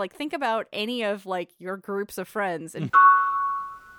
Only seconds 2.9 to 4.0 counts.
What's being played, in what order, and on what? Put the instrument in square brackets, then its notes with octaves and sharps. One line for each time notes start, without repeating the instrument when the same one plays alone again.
[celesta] C#6 E6 F#6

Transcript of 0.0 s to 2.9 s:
Like, think about any of like your groups of friends and Mm-hmm.